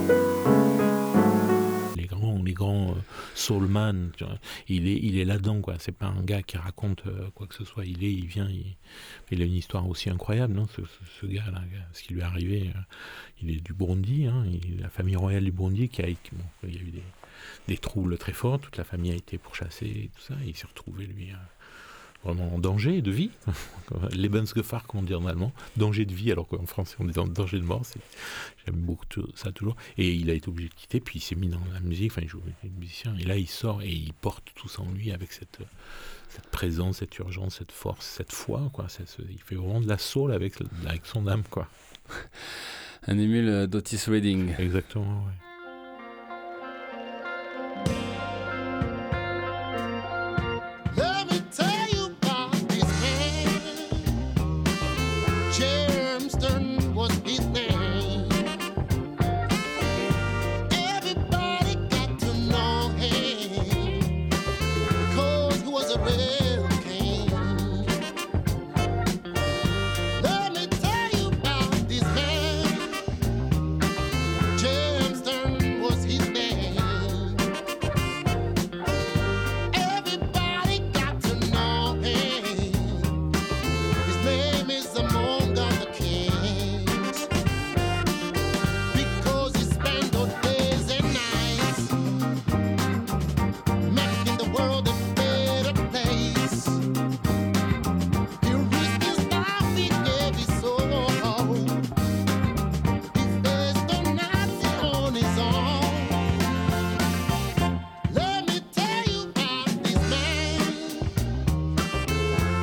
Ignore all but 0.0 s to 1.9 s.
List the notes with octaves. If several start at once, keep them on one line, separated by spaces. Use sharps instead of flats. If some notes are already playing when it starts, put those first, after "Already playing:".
Already playing: F#2 E3 G#3
B3 B4
C#3 G#3 A3 B3 A4
G#3 G#4
G#2 F#3 A3
F#4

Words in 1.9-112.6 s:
les grands, les grands euh, soulman. Il est, il est là-dedans. C'est pas un gars qui raconte euh, quoi que ce soit. Il est, il vient, il, a une histoire aussi incroyable, non? Ce, gars-là, ce qui lui est arrivé. Euh, il est du Burundi, hein, la famille royale du Burundi qui a, il y a eu des, troubles très forts. Toute la famille a été pourchassée, et tout ça. Et il s'est retrouvé lui vraiment en danger de vie. Lebensgefahr, comme on dit en allemand. Danger de vie, alors qu'en français on dit en danger de mort. J'aime beaucoup ça toujours. Et il a été obligé de quitter, puis il s'est mis dans la musique, enfin il joue musicien, et là il sort et il porte tout ça en lui avec cette, cette présence, cette urgence, cette force, cette foi. Quoi. il fait vraiment de la soul avec, avec son âme. Quoi. Un émule d'Otis Reading. Exactement, oui.